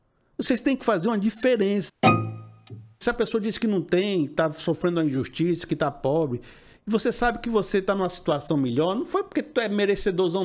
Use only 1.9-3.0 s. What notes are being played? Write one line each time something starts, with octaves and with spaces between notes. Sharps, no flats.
A1 E2 D3 F3 C#6 D#6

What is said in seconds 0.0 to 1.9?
Vocês têm que fazer uma diferença.